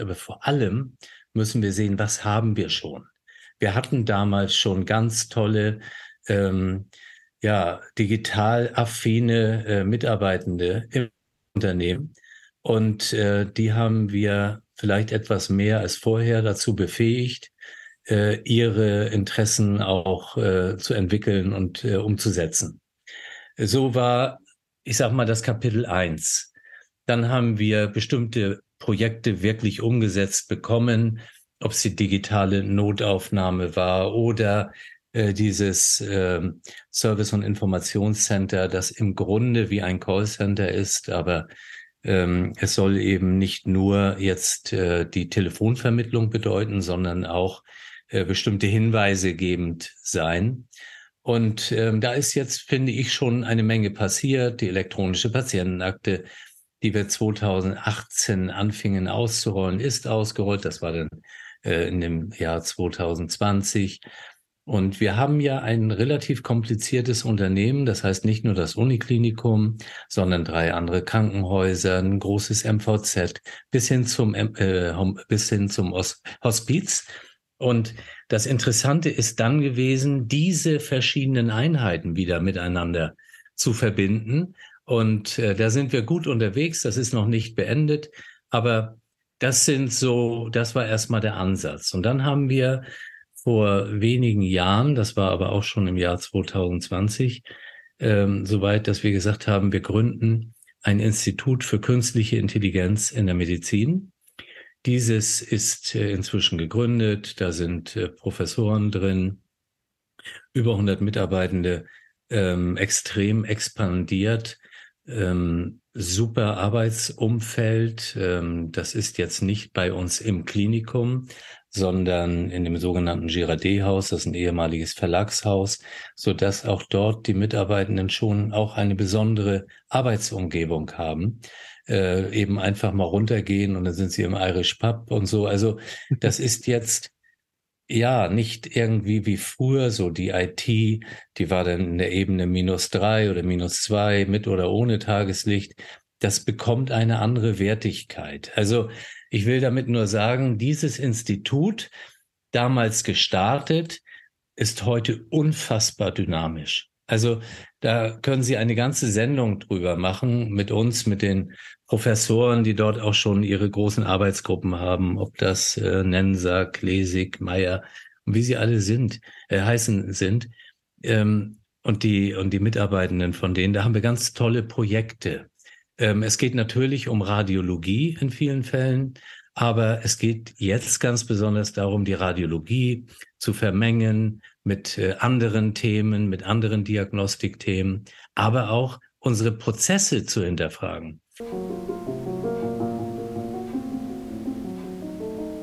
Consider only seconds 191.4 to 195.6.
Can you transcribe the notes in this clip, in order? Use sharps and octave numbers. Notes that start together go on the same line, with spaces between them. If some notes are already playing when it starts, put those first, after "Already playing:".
Already playing: A#3
F#3
F4
F4
C3
F#3
A#3
A#2
A#2
A#2
A#3
A#2
F#4
C4
C4
F#4
A2
C4
F#3
F#3
D#4
A3
D#4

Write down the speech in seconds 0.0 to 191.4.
Aber vor allem müssen wir sehen, was haben wir schon. Wir hatten damals schon ganz tolle, ähm, ja, digital affine äh, Mitarbeitende im Unternehmen. Und äh, die haben wir vielleicht etwas mehr als vorher dazu befähigt, äh, ihre Interessen auch äh, zu entwickeln und äh, umzusetzen. So war, ich sag mal, das Kapitel eins. Dann haben wir bestimmte Projekte wirklich umgesetzt bekommen, ob es die digitale Notaufnahme war oder äh, dieses äh, Service- und Informationscenter, das im Grunde wie ein Callcenter ist, aber Ähm, es soll eben nicht nur jetzt äh, die Telefonvermittlung bedeuten, sondern auch äh, bestimmte Hinweise gebend sein. Und ähm, da ist jetzt, finde ich, schon eine Menge passiert. Die elektronische Patientenakte, die wir 2018 anfingen auszurollen, ist ausgerollt. Das war dann äh, in dem Jahr 2020. Und wir haben ja ein relativ kompliziertes Unternehmen, das heißt nicht nur das Uniklinikum, sondern drei andere Krankenhäuser, ein großes MVZ bis hin zum äh, bis hin zum Hospiz. Und das Interessante ist dann gewesen, diese verschiedenen Einheiten wieder miteinander zu verbinden. Und äh, da sind wir gut unterwegs. Das ist noch nicht beendet, aber das sind so, das war erstmal der Ansatz. Und dann haben wir vor wenigen Jahren, das war aber auch schon im Jahr 2020, ähm, soweit, dass wir gesagt haben, wir gründen ein Institut für künstliche Intelligenz in der Medizin. Dieses ist äh, inzwischen gegründet, da sind äh, Professoren drin, über 100 Mitarbeitende, ähm, extrem expandiert, ähm, super Arbeitsumfeld. Ähm, das ist jetzt nicht bei uns im Klinikum, sondern in dem sogenannten Girardet-Haus, das ist ein ehemaliges Verlagshaus, so dass auch dort die Mitarbeitenden schon auch eine besondere Arbeitsumgebung haben. Äh, eben einfach mal runtergehen und dann sind sie im Irish Pub und so. Also das ist jetzt ja nicht irgendwie wie früher so die IT, die war dann in der Ebene minus drei oder minus zwei mit oder ohne Tageslicht. Das bekommt eine andere Wertigkeit. Also ich will damit nur sagen, dieses Institut, damals gestartet, ist heute unfassbar dynamisch. Also da können Sie eine ganze Sendung drüber machen mit uns, mit den Professoren, die dort auch schon ihre großen Arbeitsgruppen haben, ob das äh, Nenser, Klesig, Meyer und wie sie alle sind, äh, heißen sind. Ähm, und die, und die Mitarbeitenden von denen, da haben wir ganz tolle Projekte. Ähm, es geht natürlich um Radiologie in vielen Fällen, aber es geht jetzt ganz besonders darum, die Radiologie zu vermengen mit äh, anderen Themen, mit anderen Diagnostikthemen, aber auch unsere Prozesse zu hinterfragen.